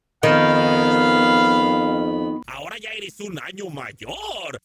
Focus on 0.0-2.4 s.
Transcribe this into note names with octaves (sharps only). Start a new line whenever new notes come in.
F2 D#3 B3 F5 B5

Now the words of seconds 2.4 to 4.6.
Ahora ya eres un año mayor.